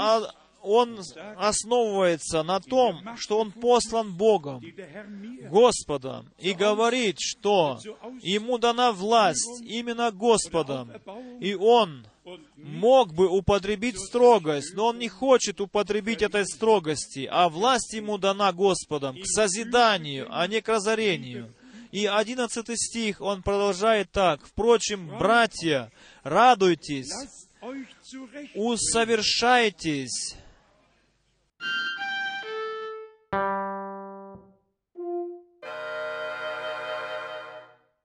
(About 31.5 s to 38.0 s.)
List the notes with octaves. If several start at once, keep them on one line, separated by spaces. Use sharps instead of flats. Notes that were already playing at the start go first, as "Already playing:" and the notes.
F6 G6
G5
A4
G3
F4
B2 D#3 A#4 C5 D#5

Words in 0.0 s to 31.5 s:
он основывается на том, что он послан Богом, Господом, и говорит, что ему дана власть именно Господом, и он мог бы употребить строгость, но он не хочет употребить этой строгости, а власть ему дана Господом к созиданию, а не к разорению. И одиннадцатый стих, он продолжает так. «Впрочем, братья, радуйтесь, усовершайтесь,